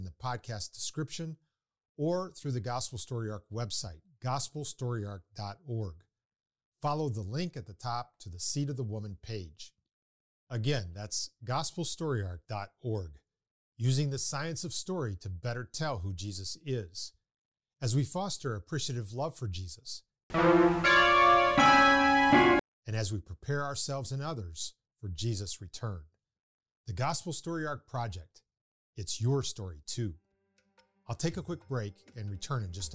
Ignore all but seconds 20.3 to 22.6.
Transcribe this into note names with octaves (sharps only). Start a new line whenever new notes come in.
E3 F3
F4 C#5 D5
C#4 G5 G#5 B5 E6
D4 F4 F#4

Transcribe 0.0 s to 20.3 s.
the podcast description or through the Gospel Story Arc website gospelstoryarc.org. Follow the link at the top to the Seed of the Woman page. Again, that's gospelstoryarc.org, using the science of story to better tell who Jesus is. As we foster appreciative love for Jesus,